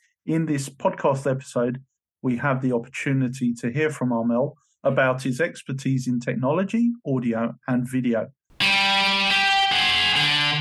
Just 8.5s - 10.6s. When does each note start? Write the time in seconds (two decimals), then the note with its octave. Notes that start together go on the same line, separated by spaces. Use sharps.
8.62 G3
9.31 G4
9.72 G#4 F#5
10.16 D3